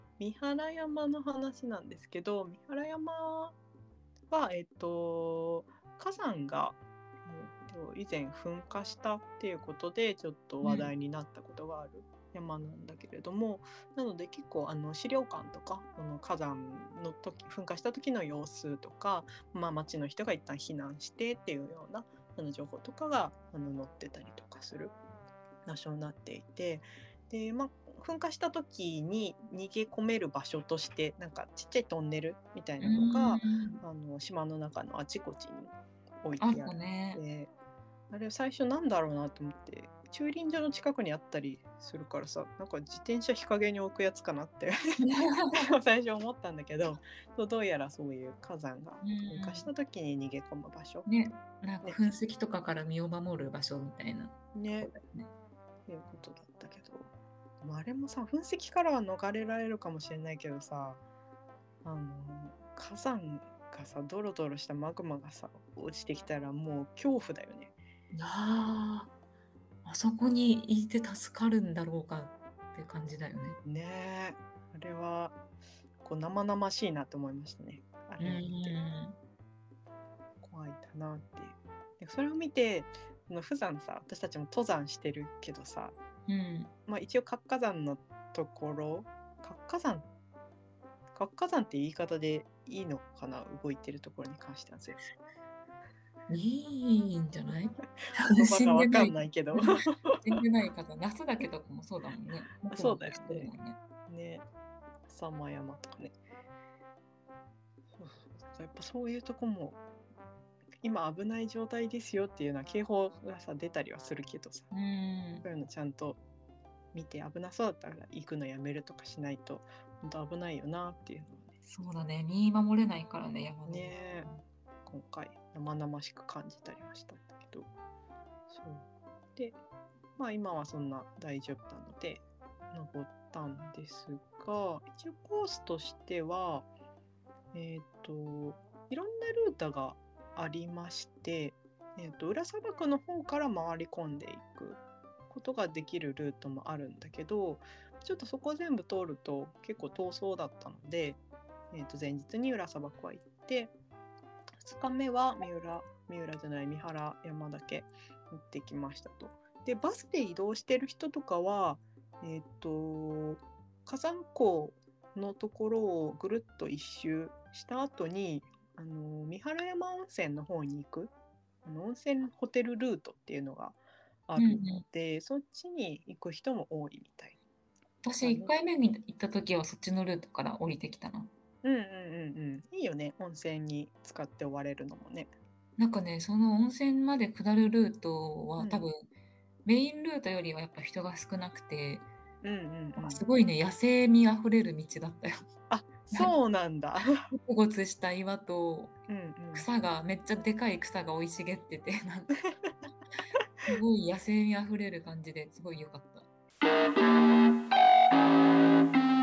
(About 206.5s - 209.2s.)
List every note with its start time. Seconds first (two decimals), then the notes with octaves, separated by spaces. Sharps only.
206.63 D4 A#4
206.97 A#3 G4
207.72 F#5 G5
208.12 E3 C#4
208.95 C4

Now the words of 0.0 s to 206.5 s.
三原山の話なんですけど、三原山は、えっと、火山が、えっと、以前噴火したっていうことで、ちょっと話題になったことがある山なんだけれども、なので結構あの資料館とか、この火山の時、噴火した時の様子とか、まあ、町の人が一旦避難してっていうようなあの情報とかがあの載ってたりとかする場所になっていて、で、まあ、噴火した時に逃げ込める場所としてなんかちっちゃいトンネルみたいなのが、うん。あの島の中のあちこちに置いてあってたね。であれ最初なんだろうなと思って駐輪場の近くにあったりするからさなんか自転車日陰に置くやつかなって最初思ったんだけどどうやらそういう火山が噴火した時に逃げ込む場所、ね、なんかね。噴石とかから身を守る場所みたいな。ね。ねっていうことだあれもさ噴石からは逃れられるかもしれないけどさあの火山がさドロドロしたマグマがさ落ちてきたらもう恐怖だよね。いやーあそこにいて助かるんだろうかって感じだよね。ねえあれはこう生々しいなと思いましたね。あうれてん。怖いんだなって。でそれを見てその普段さ私たちも登山してるけどさうん。まあ、一応活火山のところ活火山活火山って言い方でいいのかな？動いてるところに関しては全部いいんじゃない？言葉がわかんないけど。死んでない方、夏だけとかもそうだもんね。そうだよね。ね。ね。浅間山とかね。そうそう。やっぱそういうとこも今危ない状態ですよっていうのは警報がさ出たりはするけどさ。うん。そういうのちゃんと見て危なそうだったら行くのやめるとかしないと本当危ないよなっていうのをね。そうだね。身守れないからね山ねえ。今回生々しく感じたりはしたんだけど。そう。でまあ今はそんな大丈夫なので登ったんですが一応コースとしてはえっ、といろんなルートがありまして、えー、と裏砂漠の方から回り込んでいくことができるルートもあるんだけどちょっとそこ全部通ると結構遠そうだったので、えー、と前日に裏砂漠は行って 2日目は三浦三浦じゃない三原山だけ 行ってきましたと。でバスで移動してる人とかはえっ、と火山港のところをぐるっと一周した後にあの三原山温泉の方に行くあの温泉ホテルルートっていうのがあるので、そっちに行く人も多いみたい。私1回目に行った時はそっちのルートから降りてきたな うんうんうんうん。いいよね温泉に使って終われるのもね。なんかねその温泉まで下るルートうんは多分、メインルートよりはやっぱ人が少なくて、うんうんうん。すごいね野生味あふれる道だったよあそうなんだ。ゴツゴツした岩と。草がめっちゃでかい草が生い茂っててなんかすごい野生味あふれる感じですごい良かった